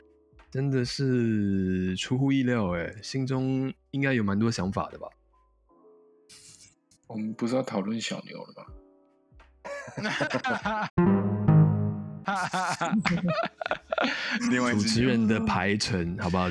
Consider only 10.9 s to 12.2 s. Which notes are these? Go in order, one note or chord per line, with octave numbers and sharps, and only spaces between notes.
F3
G#2 G3
G#2 D#3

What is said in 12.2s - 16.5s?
另外主持人的排程好不好？